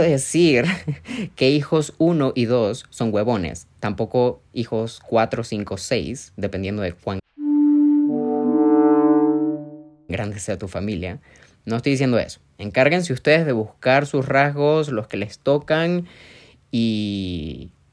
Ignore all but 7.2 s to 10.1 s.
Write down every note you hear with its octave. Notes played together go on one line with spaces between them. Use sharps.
D4
D3 B3
D#4